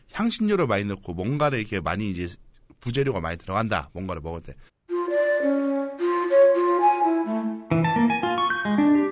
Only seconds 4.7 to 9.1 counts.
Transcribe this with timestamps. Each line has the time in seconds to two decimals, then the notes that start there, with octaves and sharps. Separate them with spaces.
4.90 F4
5.10 D5
5.42 C#4
6.00 F4
6.30 C#5
6.55 F4
6.81 G#5
7.03 E4
7.25 A3
7.71 E3
7.84 A5
7.96 A#3
8.10 G#5
8.23 F4
8.38 C#6
8.50 G6
8.65 G#3
8.78 D4
8.95 G4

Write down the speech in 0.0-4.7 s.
향신료를 많이 넣고 뭔가를 이렇게 많이 이제 부재료가 많이 들어간다. 뭔가를 먹을 때.